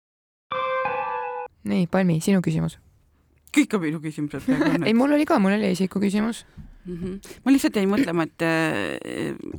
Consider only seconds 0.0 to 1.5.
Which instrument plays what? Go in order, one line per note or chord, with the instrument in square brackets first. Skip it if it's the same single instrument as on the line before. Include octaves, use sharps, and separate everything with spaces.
[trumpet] C5 [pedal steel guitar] D6
[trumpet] B4 [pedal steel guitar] G#5 A5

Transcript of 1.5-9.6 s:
nii, Palmi, sinu küsimus. kõik on minu küsimused praegu ei, õnneks mul oli ka, mul oli isiku küsimus. mm. -hmm. ma lihtsalt jäin mõtlema, et äh,